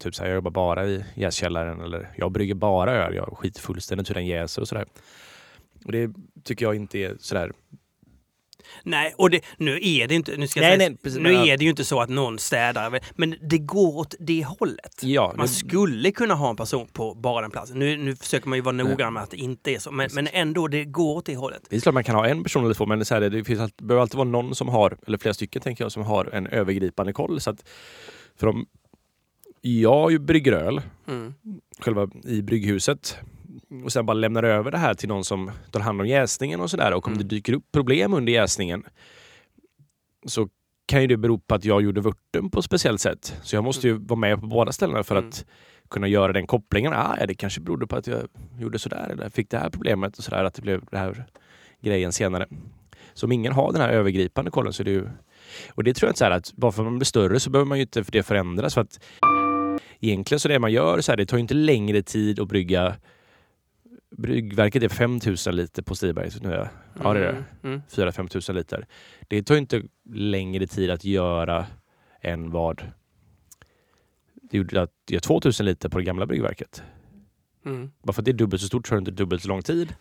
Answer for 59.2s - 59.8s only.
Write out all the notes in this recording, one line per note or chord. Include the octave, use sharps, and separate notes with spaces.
G2 D6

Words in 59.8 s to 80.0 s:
egentligen så det man gör så här, det tar ju inte längre tid att brygga Bryggverket är 5000 liter på Stiberg nu. är det. Ja det är det. Mm. 4-5 tusen liter. Det tar ju inte längre tid att göra än vad det gjorde att göra 2000 liter på det gamla bryggverket. Mm. Bara för att det är dubbelt så stort tar det inte dubbelt så lång tid.